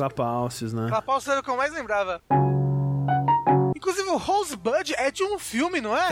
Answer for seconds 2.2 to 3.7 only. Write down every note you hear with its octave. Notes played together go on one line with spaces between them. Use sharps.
C#2 C#3 F#3 G#5
F#5
A#5
C#3 F#3 G#5